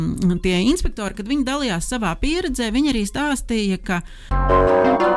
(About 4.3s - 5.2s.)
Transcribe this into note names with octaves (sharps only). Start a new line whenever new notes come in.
F#1 C4
F#2 C6
G3 D#4 C#5 C#6
C4 F5
F#3 B3 F4 D5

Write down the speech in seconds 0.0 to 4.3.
tie inspektori, kad viņi dalījās savā pieredzē, viņi arī stāstīja, ka